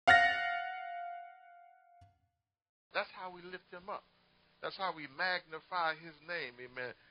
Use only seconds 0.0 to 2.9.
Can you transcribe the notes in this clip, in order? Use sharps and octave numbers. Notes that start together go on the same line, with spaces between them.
F5 F#5 F6 A6 A#6